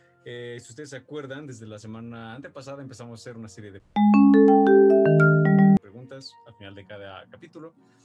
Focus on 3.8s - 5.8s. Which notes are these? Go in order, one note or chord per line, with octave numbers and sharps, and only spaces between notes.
G#3
C#4
A4
G5
G4
E5
D#3
F6
G3
G3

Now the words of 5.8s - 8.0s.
preguntas al final de cada capítulo.